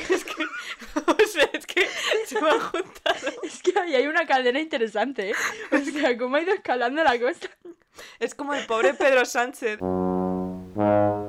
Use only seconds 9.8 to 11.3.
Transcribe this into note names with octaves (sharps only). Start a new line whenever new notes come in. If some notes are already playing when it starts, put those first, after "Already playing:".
Already playing: F#2
G#2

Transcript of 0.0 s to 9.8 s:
O sea, es que se me ha juntado. Es que ahí hay una cadena interesante, ¿eh? O sea, cómo ha ido escalando la cosa. Es como el pobre Pedro Sánchez,